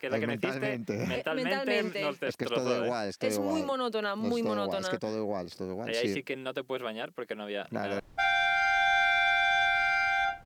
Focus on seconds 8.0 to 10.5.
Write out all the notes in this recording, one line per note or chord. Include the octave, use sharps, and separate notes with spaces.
F5 G5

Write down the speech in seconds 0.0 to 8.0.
que es la que Mentalmente. mentalmente, Mentalmente. nos es que es todo ¿eh? igual. Es, todo Es muy igual. monótona, Es muy todo igual, monótona. Es que todo igual, es todo igual. Ahí, ahí sí. sí que no te puedes bañar porque no había Claro, nada.